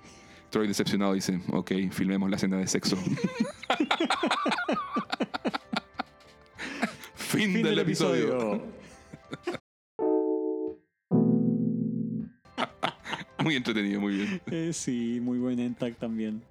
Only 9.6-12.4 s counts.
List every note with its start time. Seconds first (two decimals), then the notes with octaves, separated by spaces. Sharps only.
9.99 D#4 F#4 A4
11.11 B2 E3 F#3 A3 B3 C4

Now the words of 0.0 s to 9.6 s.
Troy decepcionado dice, ok, filmemos la escena de sexo. fin, del, episodio.